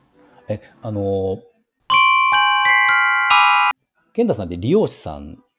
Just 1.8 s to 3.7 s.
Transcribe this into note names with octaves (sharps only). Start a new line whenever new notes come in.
C6 C#6 D7
G#5 G6 F#7
B6 C7
F6
G#5 B5 D6 E6 D#7 F7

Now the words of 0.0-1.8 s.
い。え、あの、